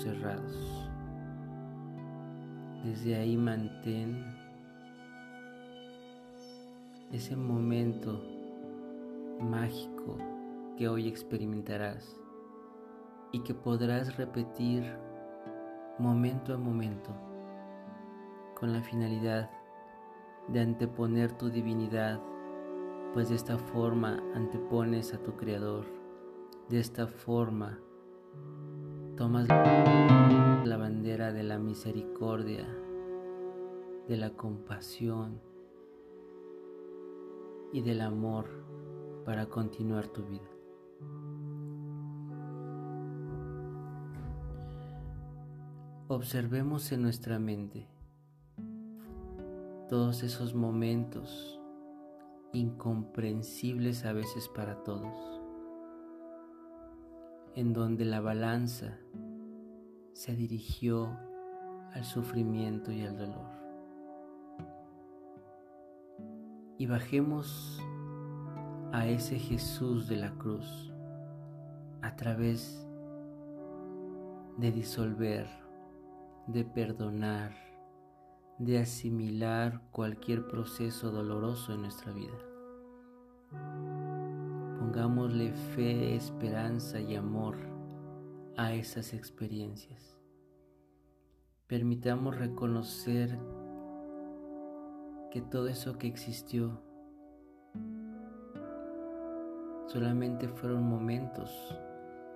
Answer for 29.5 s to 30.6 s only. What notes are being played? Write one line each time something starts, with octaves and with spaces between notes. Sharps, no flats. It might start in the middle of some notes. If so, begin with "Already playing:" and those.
Already playing: D#3 A#3 D#4 G4
D3
D3
C3
C3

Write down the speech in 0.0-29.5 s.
cerrados. Desde ahí mantén ese momento mágico que hoy experimentarás y que podrás repetir momento a momento con la finalidad de anteponer tu divinidad, pues de esta forma antepones a tu Creador, de esta forma tomas